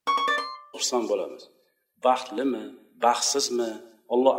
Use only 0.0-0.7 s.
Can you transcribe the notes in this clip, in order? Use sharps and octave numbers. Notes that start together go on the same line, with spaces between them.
C#6
C#6
D5
C6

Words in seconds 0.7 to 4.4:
xursand bo'lamiz. Baxtlimi baxtsizmi? Olloh